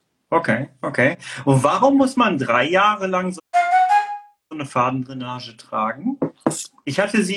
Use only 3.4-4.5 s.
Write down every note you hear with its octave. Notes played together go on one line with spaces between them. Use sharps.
F5
F#5
G#5